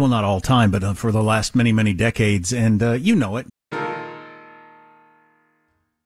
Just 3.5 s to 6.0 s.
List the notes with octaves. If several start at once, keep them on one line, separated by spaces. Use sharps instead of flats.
A#2 D#3 G#3 F4 A4 A#4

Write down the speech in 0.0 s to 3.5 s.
Well, not all time, but uh, for the last many, many decades. And uh, you know it.